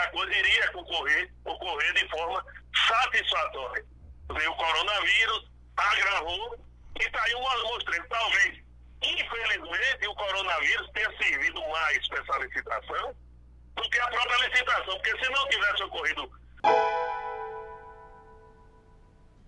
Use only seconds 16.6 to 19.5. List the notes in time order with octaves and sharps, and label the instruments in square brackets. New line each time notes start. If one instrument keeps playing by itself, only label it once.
[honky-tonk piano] A4 B4 E5 G5 G#5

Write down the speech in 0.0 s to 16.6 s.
a coisa iria ocorrer, ocorrer de forma satisfatória. Veio o coronavírus, agravou e está aí uma mostra. Talvez, infelizmente, o coronavírus tenha servido mais para essa licitação do que a própria licitação. Porque se não tivesse ocorrido